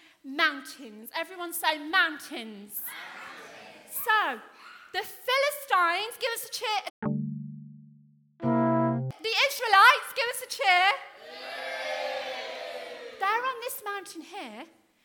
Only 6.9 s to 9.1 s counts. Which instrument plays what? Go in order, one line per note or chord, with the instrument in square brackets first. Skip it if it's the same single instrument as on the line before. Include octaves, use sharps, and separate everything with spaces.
[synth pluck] D3 G3 A3
[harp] C3 [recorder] A#3 [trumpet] E4